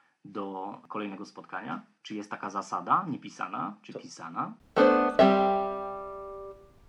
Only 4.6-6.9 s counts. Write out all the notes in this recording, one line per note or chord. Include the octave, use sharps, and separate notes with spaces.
A3 B3 D4 C5
G3 C4 G4 E5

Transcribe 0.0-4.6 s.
do kolejnego spotkania? Czy jest taka zasada niepisana, czy To- pisana?